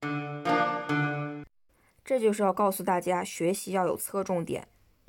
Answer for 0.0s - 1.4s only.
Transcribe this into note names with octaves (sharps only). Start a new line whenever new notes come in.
D3
F3 A#3 D4
D3